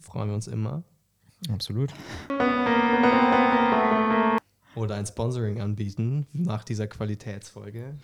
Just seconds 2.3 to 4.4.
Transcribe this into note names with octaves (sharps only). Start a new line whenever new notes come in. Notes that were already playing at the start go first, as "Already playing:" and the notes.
Already playing: C#4
B3
A#3
B3
B3
C4
B3
A#3
A3
A3
A#3